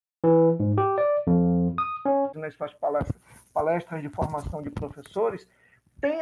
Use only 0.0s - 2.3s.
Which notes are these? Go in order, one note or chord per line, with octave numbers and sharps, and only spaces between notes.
E3
G#2
G4
D5
F2
D#6
C#4